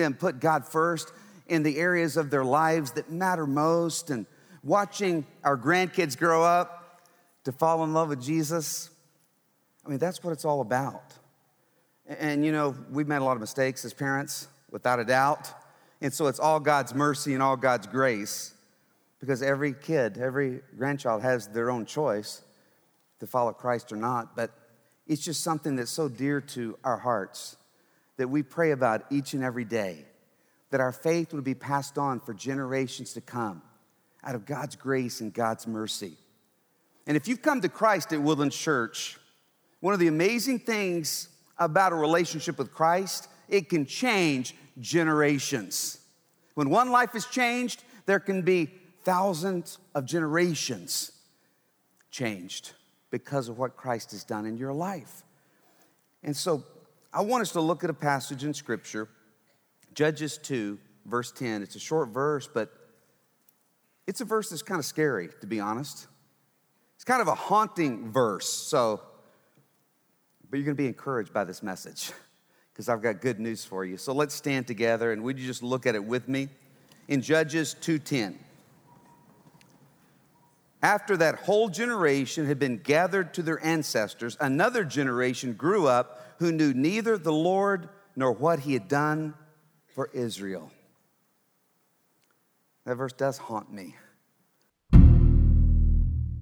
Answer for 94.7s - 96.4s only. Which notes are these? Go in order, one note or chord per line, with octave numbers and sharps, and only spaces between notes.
D#1 F3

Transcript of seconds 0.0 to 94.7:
them put God first in the areas of their lives that matter most, and watching our grandkids grow up to fall in love with Jesus. I mean, that's what it's all about. And, you know, we've made a lot of mistakes as parents, without a doubt. And so it's all God's mercy and all God's grace because every kid, every grandchild has their own choice to follow Christ or not. But it's just something that's so dear to our hearts that we pray about each and every day, that our faith would be passed on for generations to come out of God's grace and God's mercy. And if you've come to Christ at Woodlands Church, one of the amazing things about a relationship with Christ, it can change generations. When one life is changed, there can be thousands of generations changed because of what Christ has done in your life. And so I want us to look at a passage in Scripture, Judges 2, verse 10. It's a short verse, but it's a verse that's kind of scary, to be honest. It's kind of a haunting verse. So, but you're going to be encouraged by this message because I've got good news for you. So let's stand together and would you just look at it with me? In Judges 2:10. After that whole generation had been gathered to their ancestors, another generation grew up who knew neither the Lord nor what he had done for Israel. That verse does haunt me.